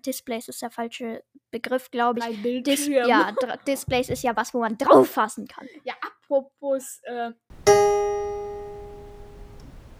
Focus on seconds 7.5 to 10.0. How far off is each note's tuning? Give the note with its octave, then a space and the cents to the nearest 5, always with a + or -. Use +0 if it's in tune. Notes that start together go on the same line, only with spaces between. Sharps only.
G#4 -25 D#5 +5